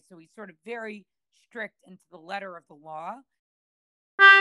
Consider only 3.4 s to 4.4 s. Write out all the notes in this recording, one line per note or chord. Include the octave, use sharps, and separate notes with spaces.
G4